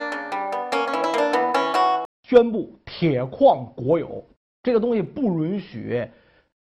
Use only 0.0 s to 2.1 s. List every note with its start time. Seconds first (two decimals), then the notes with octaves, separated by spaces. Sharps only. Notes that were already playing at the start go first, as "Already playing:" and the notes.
Already playing: A#3 D4
0.12 C#3
0.32 G3
0.52 B3
0.72 A#3 C#4
0.87 C#4
0.93 E3
1.04 E4
1.14 A#3 D4
1.33 E3 B3
1.54 E3 C#4
1.74 E3 F#4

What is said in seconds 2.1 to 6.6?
宣布铁矿国有，这个东西不允许